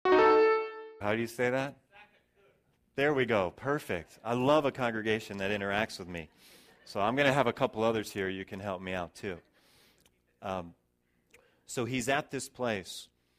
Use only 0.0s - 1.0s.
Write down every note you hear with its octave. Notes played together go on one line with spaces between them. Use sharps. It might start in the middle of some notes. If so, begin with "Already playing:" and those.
F#4
D#4
A4